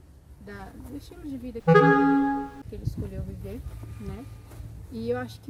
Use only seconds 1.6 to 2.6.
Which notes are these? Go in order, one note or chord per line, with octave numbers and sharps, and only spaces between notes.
E3
G#4
C#4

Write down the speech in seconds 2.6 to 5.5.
que ele escolheu viver, né? E eu acho que